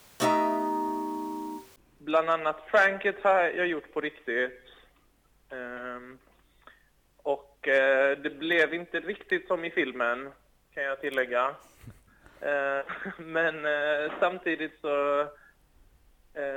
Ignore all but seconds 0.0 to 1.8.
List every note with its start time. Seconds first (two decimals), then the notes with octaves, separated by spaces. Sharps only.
0.20 A3 B3 D#4 G4 E5 A#5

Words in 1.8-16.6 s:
bland annat pranket har jag gjort på riktigt. Ehm, och eh, det blev inte riktigt som i filmen, kan jag tillägga. Eh, men eh, samtidigt så...